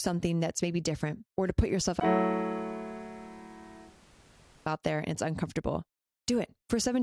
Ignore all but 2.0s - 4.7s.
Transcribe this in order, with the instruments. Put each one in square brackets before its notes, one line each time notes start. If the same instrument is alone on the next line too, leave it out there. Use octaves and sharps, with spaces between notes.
[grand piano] F#3 A3 E4 F#5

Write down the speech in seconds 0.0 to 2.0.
something that's maybe different or to put yourself